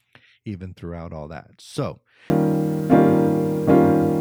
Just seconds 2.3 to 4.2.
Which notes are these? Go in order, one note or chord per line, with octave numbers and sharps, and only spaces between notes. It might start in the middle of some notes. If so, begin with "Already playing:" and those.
Already playing: D#3 G3 A#3 C#4 F4
D#3 G3 A#3 C#4 F4
D#3 G3 A#3 C#4 F4